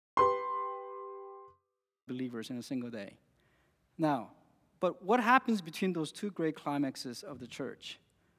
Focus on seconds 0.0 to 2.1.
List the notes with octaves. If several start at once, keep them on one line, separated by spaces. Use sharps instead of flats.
G4 B4 C6